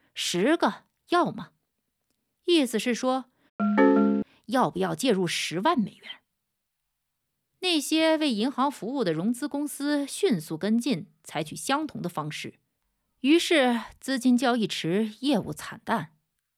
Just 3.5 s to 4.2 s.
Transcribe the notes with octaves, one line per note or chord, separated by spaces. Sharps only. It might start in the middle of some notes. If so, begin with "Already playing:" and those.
G#3
C#4 F#4 A4 C5
G#3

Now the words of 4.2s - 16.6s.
要不要介入十万美元？那些为银行服务的融资公司迅速跟进，采取相同的方式，于是资金交易池业务惨淡。